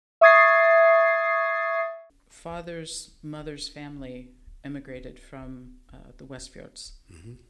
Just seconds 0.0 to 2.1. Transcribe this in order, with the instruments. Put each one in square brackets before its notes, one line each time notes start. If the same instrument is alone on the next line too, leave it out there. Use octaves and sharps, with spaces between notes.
[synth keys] E5 C#6 D#6 G#6 A6 C7